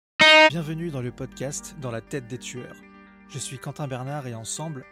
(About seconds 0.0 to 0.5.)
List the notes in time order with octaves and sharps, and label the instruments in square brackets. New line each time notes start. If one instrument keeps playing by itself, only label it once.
[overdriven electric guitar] D#4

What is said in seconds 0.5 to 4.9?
Bienvenue dans le podcast Dans la tête des tueurs. Je suis Quentin Bernard et ensemble,